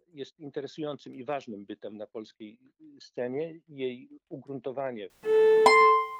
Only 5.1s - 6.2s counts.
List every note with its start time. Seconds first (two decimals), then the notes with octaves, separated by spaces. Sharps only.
5.26 A4
5.66 C6